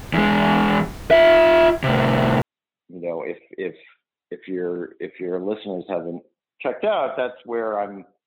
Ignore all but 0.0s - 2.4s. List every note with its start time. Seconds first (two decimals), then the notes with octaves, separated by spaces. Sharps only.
0.14 E2 G#3
1.11 F4 E5
1.84 A2 C3